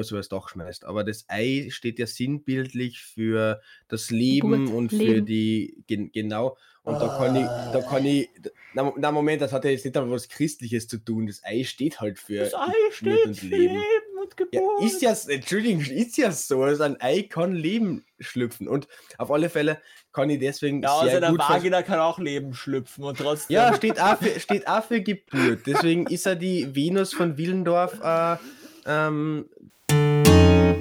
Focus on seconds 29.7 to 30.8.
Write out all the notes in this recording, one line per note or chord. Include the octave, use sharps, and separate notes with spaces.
D3
F2 C#4 D#4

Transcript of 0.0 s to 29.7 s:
er so das Dach schmeißt, aber das Ei steht ja sinnbildlich für das Leben Geburt, und für Leben. die, gen, genau. Und da kann ich, da kann ich, na, na Moment, das hat ja jetzt nicht einmal was Christliches zu tun. Das Ei steht halt für Das Ei steht und für Leben. Leben und Ja, Geburt. ist ja, Entschuldigung, ist ja so. Also ein Ei kann Leben schlüpfen. Und auf alle Fälle kann ich deswegen ja, sehr einer gut ver- Vagina kann auch Leben schlüpfen und trotzdem. Ja, steht auch, für, steht auch für Geburt. Deswegen ist er die Venus von Willendorf äh, ähm,